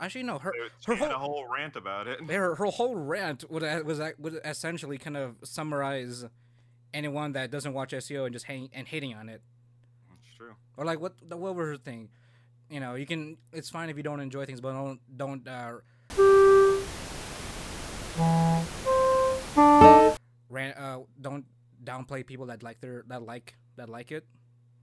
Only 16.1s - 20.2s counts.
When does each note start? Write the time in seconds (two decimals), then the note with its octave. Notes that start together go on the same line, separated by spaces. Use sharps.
16.18 G4
18.15 E3
18.86 C5
19.57 D4
19.81 D#4 A4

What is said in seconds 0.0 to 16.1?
Actually, no. Her she her had a whole whole rant about it. her, her whole rant would was would essentially kind of summarize anyone that doesn't watch SAO and just hang and hating on it. It's true. Or like what what was her thing? You know, you can. It's fine if you don't enjoy things, but don't don't uh,